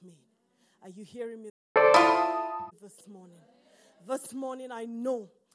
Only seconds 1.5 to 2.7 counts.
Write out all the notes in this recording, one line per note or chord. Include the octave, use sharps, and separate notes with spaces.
A4 C5 D5
E4 F4 A5 D#6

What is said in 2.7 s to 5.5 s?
this morning? This morning, I know